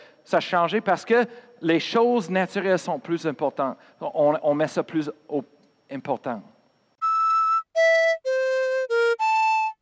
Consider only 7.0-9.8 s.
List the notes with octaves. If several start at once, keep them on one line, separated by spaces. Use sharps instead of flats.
E6
E5
C5
A#4
A5